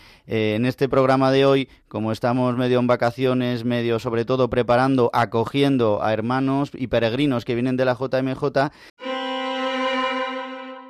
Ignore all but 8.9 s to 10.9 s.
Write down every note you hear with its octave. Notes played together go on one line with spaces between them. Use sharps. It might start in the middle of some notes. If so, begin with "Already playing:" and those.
C4 B4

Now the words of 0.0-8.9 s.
Eh, en este programa de hoy, como estamos medio en vacaciones, medio sobre todo preparando, acogiendo a hermanos y peregrinos que vienen de la JMJ,